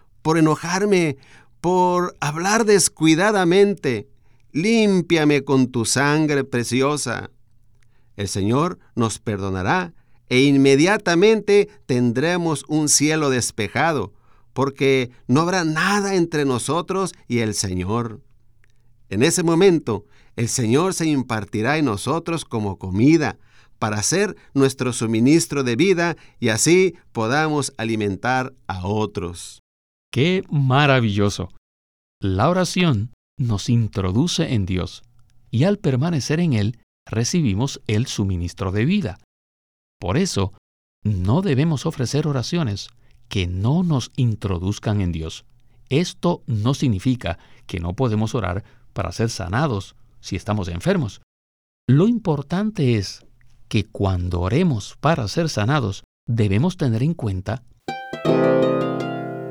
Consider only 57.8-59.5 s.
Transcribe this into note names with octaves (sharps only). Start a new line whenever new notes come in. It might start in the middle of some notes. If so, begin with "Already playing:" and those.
G5
E5
C3 E3 A3 D#5
D5
D#5
F5
F5